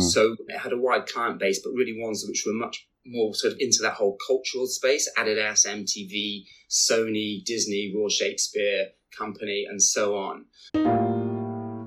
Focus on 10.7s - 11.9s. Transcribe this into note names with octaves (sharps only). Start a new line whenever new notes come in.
D#4
A2 G3 A#3 F4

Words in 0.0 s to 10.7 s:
So it had a wide client base, but really ones which were much more sort of into that whole cultural space, Adidas, MTV, Sony, Disney, Royal Shakespeare Company, and so on,